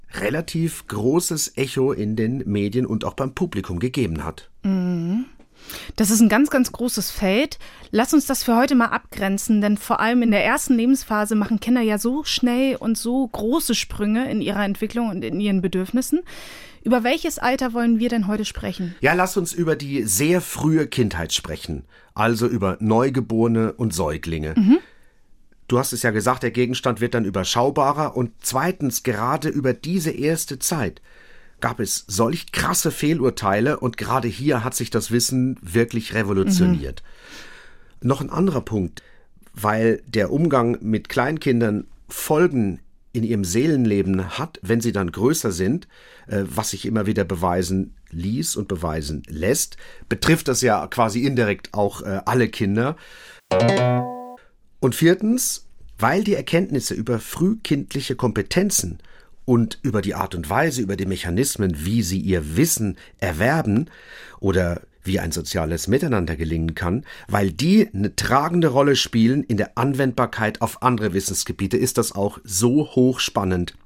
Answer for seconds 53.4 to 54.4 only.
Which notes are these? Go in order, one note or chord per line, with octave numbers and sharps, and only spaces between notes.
F#2
A#2
G3
B2